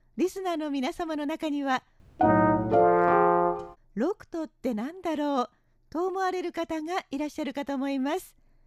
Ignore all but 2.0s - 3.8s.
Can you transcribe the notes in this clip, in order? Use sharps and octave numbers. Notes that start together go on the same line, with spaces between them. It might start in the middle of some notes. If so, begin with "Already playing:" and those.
B1 A2 D#4 F#5
F3 A4 D5 F5
G#4 G5 D6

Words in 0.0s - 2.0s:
リスナーの皆様の中には